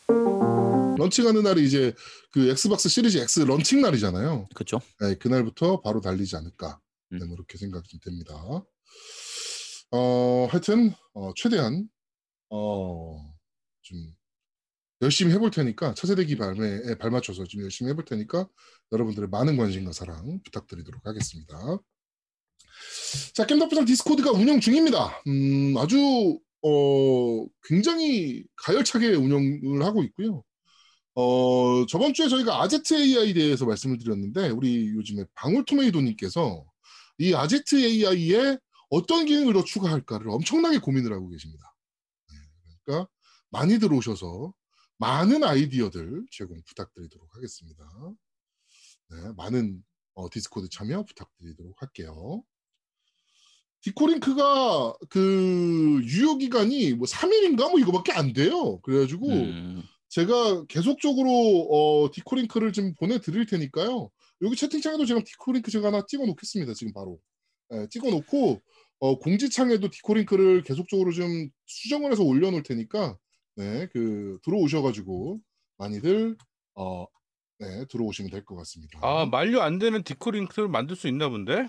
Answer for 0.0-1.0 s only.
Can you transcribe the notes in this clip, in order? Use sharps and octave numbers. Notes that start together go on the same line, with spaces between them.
A#3
G3
A#2
G3
C4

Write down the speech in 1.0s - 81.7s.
런칭하는 날이 이제 그 엑스박스 시리즈 X 런칭 날이잖아요. 그렇죠. 네, 그날부터 바로 달리지 않을까. 음. 네, 뭐 생각이 됩니다. 어, 하여튼, 어, 최대한, 어, 좀, 열심히 해볼 테니까, 차세대 기 발매에 발맞춰서 좀 열심히 해볼 테니까, 여러분들의 많은 관심과 사랑 부탁드리도록 하겠습니다. 자, 겜덕부장 디스코드가 운영 중입니다. 음, 아주, 어, 굉장히 가열차게 운영을 하고 있고요. 어, 저번 주에 저희가 아제트 AI에 대해서 말씀을 드렸는데, 우리 요즘에 방울토메이도님께서 이 아제트 AI에 어떤 기능을 더 추가할까를 엄청나게 고민을 하고 계십니다. 네, 그러니까 많이 들어오셔서 많은 아이디어들 제공 부탁드리도록 하겠습니다. 네, 많은 어, 디스코드 참여 부탁드리도록 할게요. 디코링크가 그 유효 기간이 뭐 3일인가 뭐 이거밖에 안 돼요. 그래가지고 음, 제가 계속적으로 어, 디코링크를 좀 보내드릴 테니까요. 여기 채팅창에도 제가 디코링크 제가 하나 찍어놓겠습니다. 지금 바로 예, 찍어놓고 어, 공지창에도 디코링크를 계속적으로 좀 수정을 해서 올려놓을 테니까 네, 그 들어오셔가지고 많이들 어, 네, 들어오시면 될 것 같습니다. 아 만료 안 되는 디코링크를 만들 수 있나 본데?